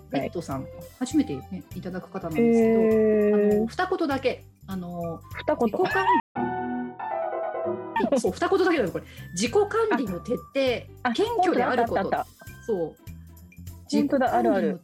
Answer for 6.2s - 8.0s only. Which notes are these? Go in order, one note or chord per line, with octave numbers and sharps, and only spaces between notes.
E2 B2 F#3 F#5 A5
F#5 A5
E5 G5
D#5 F#5
C5 E5
D#5 F#5
C5 E5
A2 F#3 B4 D#5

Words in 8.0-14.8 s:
理、そう、二言だけだよ、これ。自己管理の徹底、あ謙虚であることそう。た本当だ、あるある。